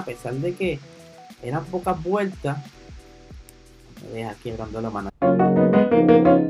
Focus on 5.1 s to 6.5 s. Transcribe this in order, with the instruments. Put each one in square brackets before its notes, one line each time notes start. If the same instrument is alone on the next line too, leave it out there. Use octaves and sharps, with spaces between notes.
[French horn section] C#3 F#3 A#3 [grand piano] C#4 F4
[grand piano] D#4 F#4
B3 D#4
G#3 B3
[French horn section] C#3 F3 B3 D#4 [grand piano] A#3
[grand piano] A#3
C#4 F4